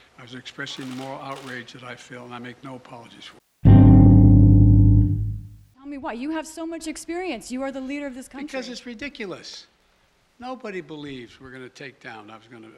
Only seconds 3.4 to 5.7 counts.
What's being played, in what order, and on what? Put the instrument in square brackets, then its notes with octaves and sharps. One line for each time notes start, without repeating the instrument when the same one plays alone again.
[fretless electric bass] G#1 F#2 D3 C4